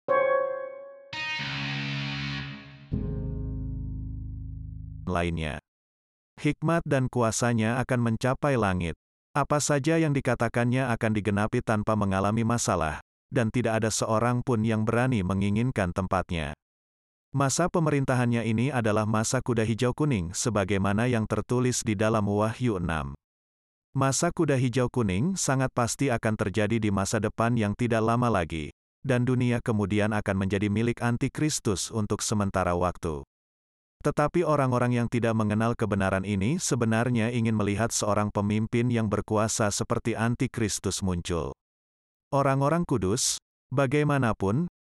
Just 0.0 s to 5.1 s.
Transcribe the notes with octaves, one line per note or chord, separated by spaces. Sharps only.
C5 C#5
D#4
C#2
G#1 D#2 C3 G#3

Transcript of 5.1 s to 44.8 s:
lainnya. Hikmat dan kuasanya akan mencapai langit. Apa saja yang dikatakannya akan digenapi tanpa mengalami masalah, dan tidak ada seorang pun yang berani menginginkan tempatnya. Masa pemerintahannya ini adalah masa kuda hijau kuning, sebagaimana yang tertulis di dalam Wahyu 6. Masa kuda hijau kuning sangat pasti akan terjadi di masa depan yang tidak lama lagi, dan dunia kemudian akan menjadi milik antikristus untuk sementara waktu. Tetapi orang-orang yang tidak mengenal kebenaran ini sebenarnya ingin melihat seorang pemimpin yang berkuasa seperti antikristus muncul. Orang-orang kudus, bagaimanapun,